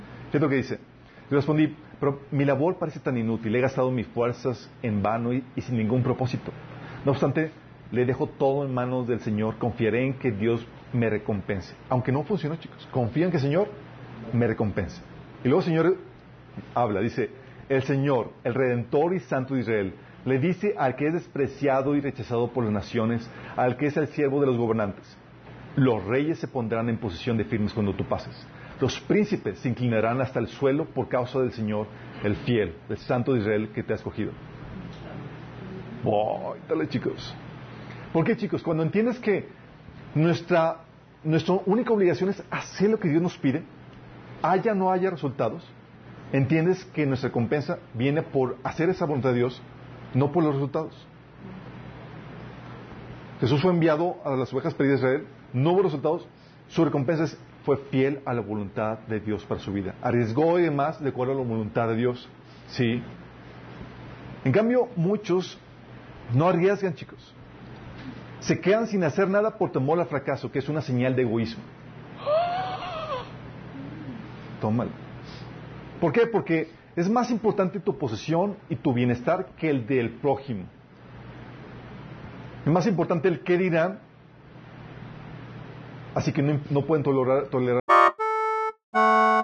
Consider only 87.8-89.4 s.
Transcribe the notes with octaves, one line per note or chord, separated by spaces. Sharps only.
F4 G4 D5 D#5 A#5 C#6
A4
A3 F#5